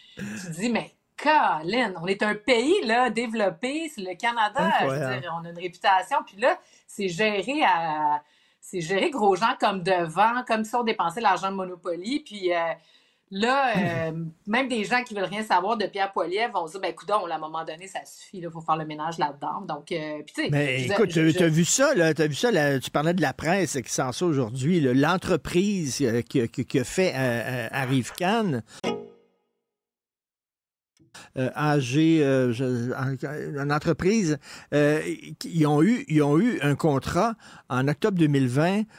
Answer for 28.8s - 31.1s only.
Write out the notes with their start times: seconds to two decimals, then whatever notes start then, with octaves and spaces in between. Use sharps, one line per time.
28.84 F#3 A#3 D#4 G#4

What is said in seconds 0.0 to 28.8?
tu dis, mais Colin, on est un pays là développé, c'est le Canada, je veux dire, on a une réputation, puis là, c'est géré à c'est géré gros gens comme devant, comme si on dépensait l'argent de Monopoly, puis euh, Là, euh, même des gens qui veulent rien savoir de Pierre Poilievre vont se dire, ben, écoute, à un moment donné, ça suffit, il faut faire le ménage là-dedans. Donc, euh, puis, tu sais. Mais écoute, tu as vu ça, là, as vu ça, là, tu parlais de la presse qui s'en sort aujourd'hui, l'entreprise euh, qui, qui, qui, a fait euh, à Rive-Can,